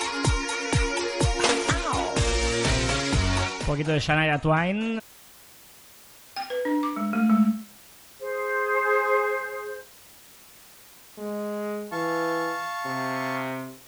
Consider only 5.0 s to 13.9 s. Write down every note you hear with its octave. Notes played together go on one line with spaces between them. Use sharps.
G5
B4
D4
D6
G#3
A3
G#3
G#4 C5
G#3
E3 F5 A5 C#6
C3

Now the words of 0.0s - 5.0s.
Un poquito de Shania Twain.